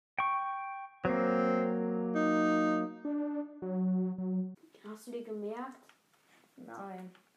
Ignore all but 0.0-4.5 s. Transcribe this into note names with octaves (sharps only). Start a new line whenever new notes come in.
G5 C#6
F#3 A#3 C4
D#4
D4
F#3
F#3